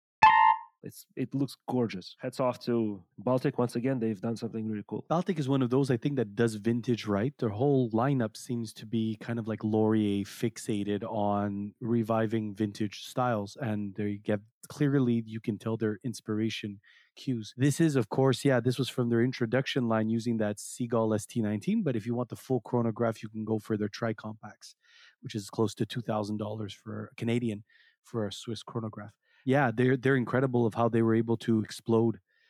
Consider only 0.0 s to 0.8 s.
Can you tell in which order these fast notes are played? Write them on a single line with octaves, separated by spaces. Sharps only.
A5 C6 A#5